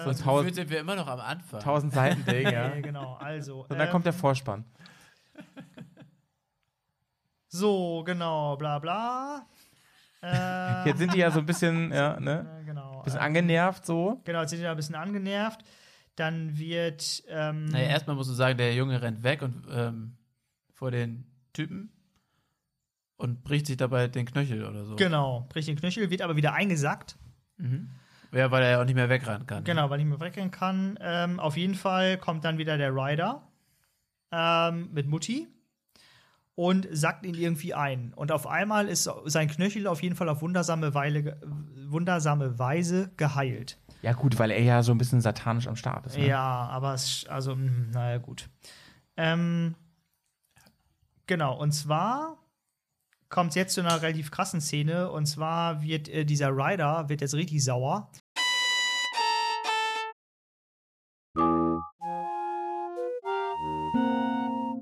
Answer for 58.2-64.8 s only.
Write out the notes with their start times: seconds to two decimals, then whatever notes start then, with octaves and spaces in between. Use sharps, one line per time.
58.37 B5
59.14 A4 A#5
59.65 A4
61.36 E2 G#5 D6 D#6
62.02 F3 G#5
62.21 F4
62.97 B4
63.25 G4 F5 A#5
63.54 D#2
63.94 A#3 C4 F#5